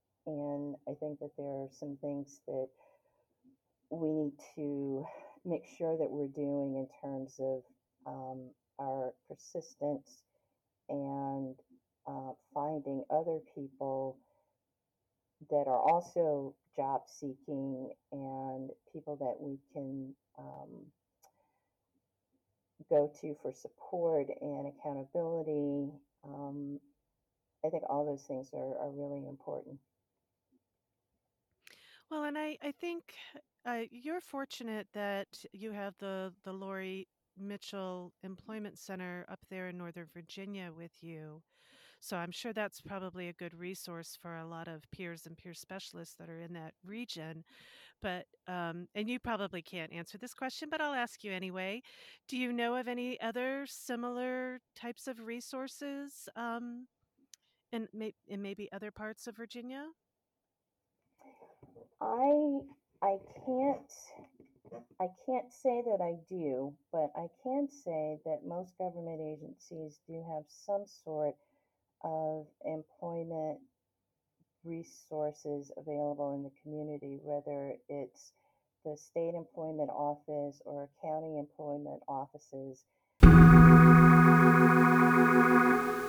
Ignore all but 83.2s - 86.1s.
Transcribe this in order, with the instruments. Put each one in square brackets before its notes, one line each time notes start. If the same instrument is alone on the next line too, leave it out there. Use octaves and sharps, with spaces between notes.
[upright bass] E3 D#4 [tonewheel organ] B3 F#4 G#4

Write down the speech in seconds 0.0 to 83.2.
and I think that there are some things that we need to make sure that we're doing in terms of um, our persistence and uh, finding other people that are also job seeking and people that we can um, go to for support and accountability. Um, I think all those things are, are really important. Well, and I, I think uh, you're fortunate that you have the, the Laurie Mitchell Employment Center up there in Northern Virginia with you. So I'm sure that's probably a good resource for a lot of peers and peer specialists that are in that region. But, um, and you probably can't answer this question, but I'll ask you anyway. Do you know of any other similar types of resources um, in, in maybe other parts of Virginia? I I can't I can't say that I do, but I can say that most government agencies do have some sort of employment resources available in the community, whether it's the state employment office or county employment offices.